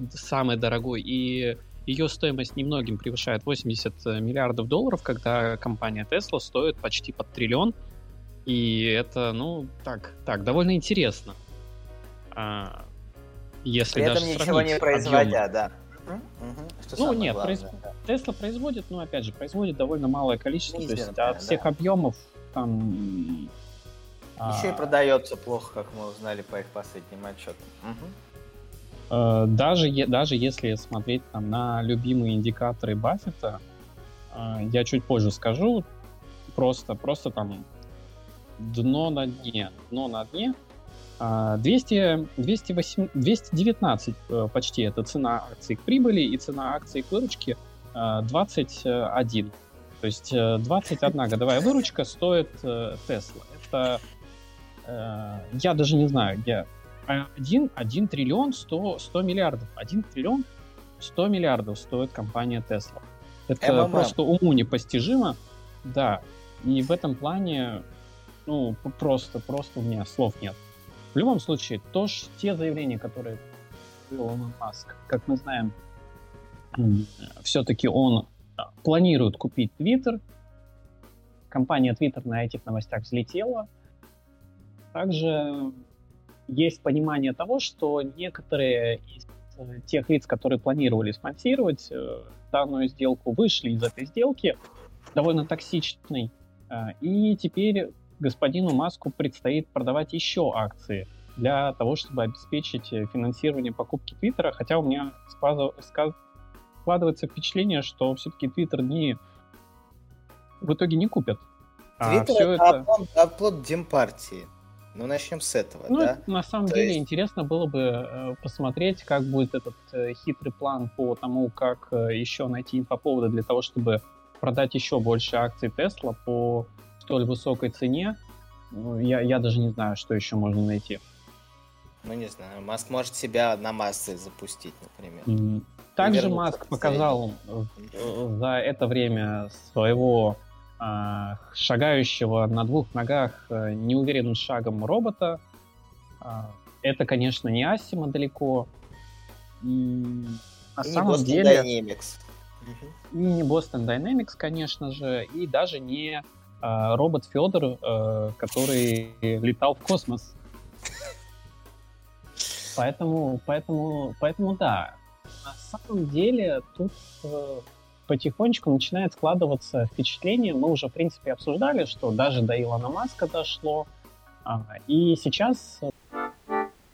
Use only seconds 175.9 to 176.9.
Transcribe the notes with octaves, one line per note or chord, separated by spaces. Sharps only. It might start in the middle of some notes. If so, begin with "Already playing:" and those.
B3 D4 F4 A4
A3 D4 G4